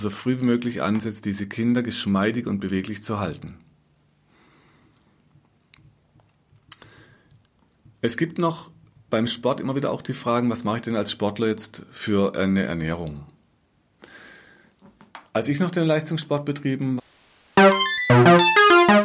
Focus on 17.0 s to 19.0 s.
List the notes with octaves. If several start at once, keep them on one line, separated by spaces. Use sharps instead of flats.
G3
C6
A6
B6
B2
F3
A5
G#4
F4
G#3